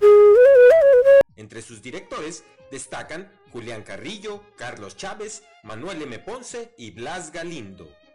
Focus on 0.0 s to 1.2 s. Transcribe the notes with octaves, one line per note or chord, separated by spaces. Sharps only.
G#4
B4
C#5
B4
E5
C#5
B4
C#5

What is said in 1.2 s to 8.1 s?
Entre sus directores destacan Julián Carrillo, Carlos Chávez, Manuel M. Ponce y Blas Galindo.